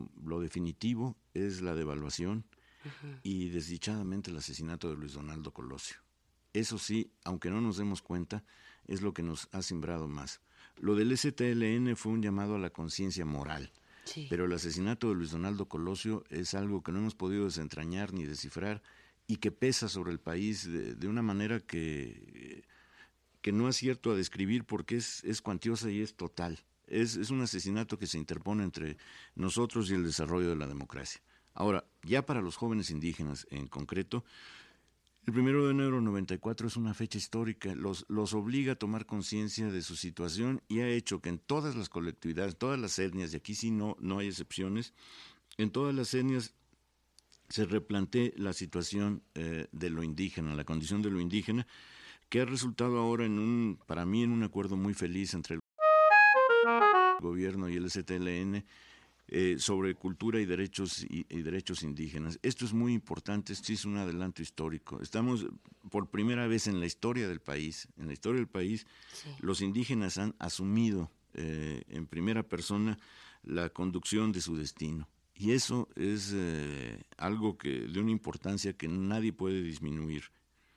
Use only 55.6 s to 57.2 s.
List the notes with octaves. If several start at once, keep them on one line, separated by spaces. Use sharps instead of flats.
D#5
G#5
C5
A#4
A#3
G#4
F#4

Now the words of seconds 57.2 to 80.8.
gobierno y el STLN, eh, sobre cultura y derechos y, derechos indígenas. Esto es muy importante, esto es un adelanto histórico. Estamos por primera vez en la historia del país, en la historia del país, los indígenas han asumido eh, en primera persona la conducción de su destino. Y eso es eh, algo que de una importancia que nadie puede disminuir.